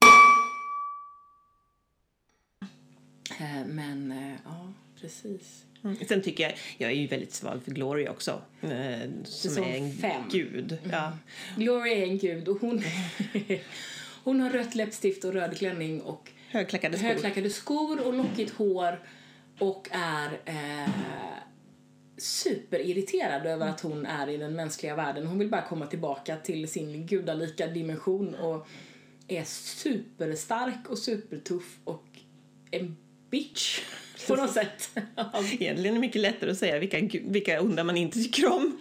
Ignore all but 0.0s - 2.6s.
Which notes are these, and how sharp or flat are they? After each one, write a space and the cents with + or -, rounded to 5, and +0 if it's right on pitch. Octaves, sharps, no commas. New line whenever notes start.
D6 -30